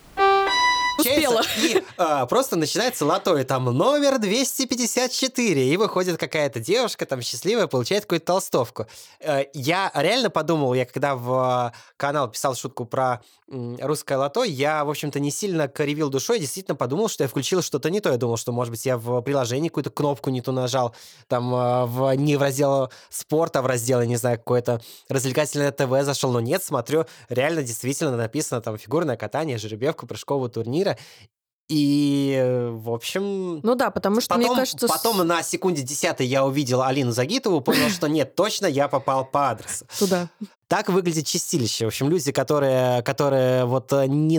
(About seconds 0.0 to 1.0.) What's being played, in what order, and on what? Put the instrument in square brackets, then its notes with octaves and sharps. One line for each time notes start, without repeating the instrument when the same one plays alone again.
[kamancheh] G4
B5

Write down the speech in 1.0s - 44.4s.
успела. И а, просто начинается лото, там номер 254, и выходит какая-то девушка там счастливая, получает какую-то толстовку. Э, я реально подумал, я когда в канал писал шутку про русское лото, я, в общем-то, не сильно кривил душой, действительно подумал, что я включил что-то не то. Я думал, что, может быть, я в приложении какую-то кнопку не ту нажал, там э, в, не в раздел спорта, а в раздел, я не знаю, какое-то развлекательное ТВ зашел, но нет, смотрю, реально действительно написано там фигурное катание, жеребьевка, заявку прыжкового турнира. И, в общем... Ну да, потому что, потом, мне кажется... Потом на секунде десятой я увидел Алину Загитову, понял, что нет, точно я попал по адресу. Туда. Так выглядит чистилище. В общем, люди, которые, которые вот не